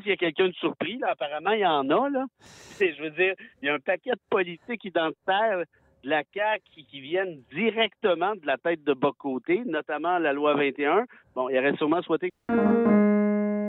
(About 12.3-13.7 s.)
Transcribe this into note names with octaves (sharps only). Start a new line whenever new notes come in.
A#3
G#3
A#3
G#3